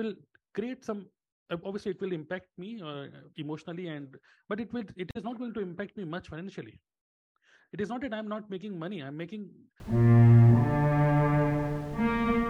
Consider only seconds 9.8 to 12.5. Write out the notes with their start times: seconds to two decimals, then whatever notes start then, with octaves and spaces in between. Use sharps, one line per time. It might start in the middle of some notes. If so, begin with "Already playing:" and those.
9.90 A#2
10.57 D3
11.98 A#3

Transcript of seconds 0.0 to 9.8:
will create some obviously it will impact me uh, emotionally and but it will it is not going to impact me much financially. It is not that i'm not making money i'm making